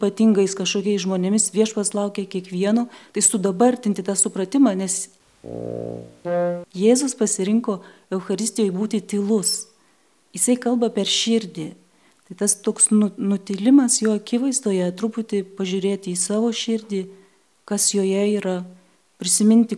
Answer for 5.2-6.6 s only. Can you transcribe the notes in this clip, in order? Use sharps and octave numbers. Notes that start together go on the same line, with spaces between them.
A#1
F3